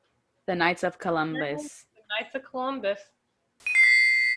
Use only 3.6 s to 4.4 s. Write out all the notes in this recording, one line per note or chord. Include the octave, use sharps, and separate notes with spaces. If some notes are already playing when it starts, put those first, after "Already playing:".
D#7
C7
B6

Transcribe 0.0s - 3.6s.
The Knights of Columbus. the Knights of Columbus.